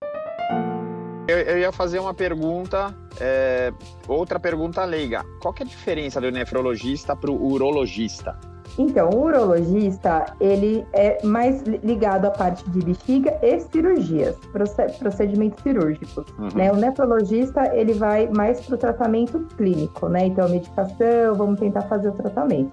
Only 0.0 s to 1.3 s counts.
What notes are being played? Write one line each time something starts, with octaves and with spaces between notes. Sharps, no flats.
D5
D#5
E5
F5
A#2 F3 A3 F#5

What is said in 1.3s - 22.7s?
Eu, eu, ia fazer uma pergunta, é, outra pergunta leiga. Qual que é a diferença do nefrologista para o urologista? Então, o urologista, ele é mais ligado à parte de bexiga e cirurgias, procedimentos cirúrgicos, uhum. né? O nefrologista, ele vai mais para o tratamento clínico, né? Então, medicação, vamos tentar fazer o tratamento.